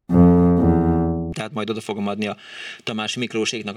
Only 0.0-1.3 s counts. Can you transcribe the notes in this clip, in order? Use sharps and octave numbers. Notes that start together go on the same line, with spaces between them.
F2
E2